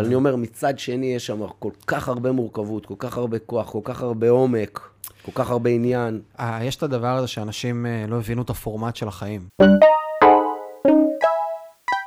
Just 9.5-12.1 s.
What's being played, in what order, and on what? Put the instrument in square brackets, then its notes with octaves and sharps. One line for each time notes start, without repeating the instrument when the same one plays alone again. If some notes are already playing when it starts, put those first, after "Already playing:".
[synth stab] C2 G3 D4 F#6
D#5 A#5
D#4 G#4 A4 C5 F#5 B5
C#4 D#4
E5 G#5 B5
G5 B5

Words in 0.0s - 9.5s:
אני אומר, מצד שני, יש שם כל כך הרבה מורכבות, כל כך הרבה כוח, כל כך הרבה עומק, כל כך הרבה עניין. אה, יש את הדבר הזה שאנשים אה, לא הבינו את הפורמט של החיים.